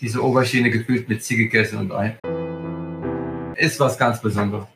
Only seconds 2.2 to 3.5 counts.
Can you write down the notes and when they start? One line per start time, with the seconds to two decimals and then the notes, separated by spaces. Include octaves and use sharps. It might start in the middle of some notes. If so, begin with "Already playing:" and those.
2.24 F2 E3 B4
2.64 F2 E3
3.02 E2 C3 E3 G4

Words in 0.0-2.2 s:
Diese Aubergine gefüllt mit Ziegekäse und Ei.